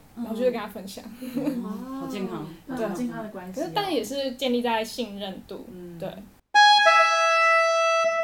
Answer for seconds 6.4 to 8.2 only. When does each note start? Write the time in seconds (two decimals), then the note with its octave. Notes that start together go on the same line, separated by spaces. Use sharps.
6.55 G#5
6.86 E5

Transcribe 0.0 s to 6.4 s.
嗯然后就会跟他分享。好健康，对，健康的关系啊。可是但也是建立在信任度，嗯对，